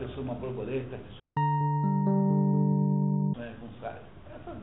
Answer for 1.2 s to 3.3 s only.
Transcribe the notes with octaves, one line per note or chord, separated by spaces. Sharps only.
D3 A#5
D3
G3
G3
D3
D3